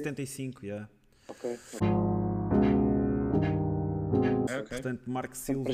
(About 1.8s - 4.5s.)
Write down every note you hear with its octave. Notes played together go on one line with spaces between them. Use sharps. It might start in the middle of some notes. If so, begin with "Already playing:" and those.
Already playing: G#1 G#2 F3
C#2 B2 G#3
G2 D#3 G3
B2 G#3 C4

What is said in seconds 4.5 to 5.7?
É, okay. Portanto, Marco Silva.